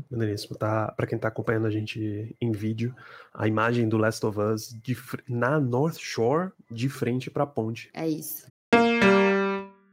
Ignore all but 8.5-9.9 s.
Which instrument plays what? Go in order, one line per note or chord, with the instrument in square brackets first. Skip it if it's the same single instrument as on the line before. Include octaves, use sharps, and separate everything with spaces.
[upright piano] A#3
G3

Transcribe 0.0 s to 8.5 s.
Maneiríssimo. Tá, pra quem tá acompanhando a gente em vídeo, a imagem do Last of Us de na North Shore, de frente pra ponte É isso.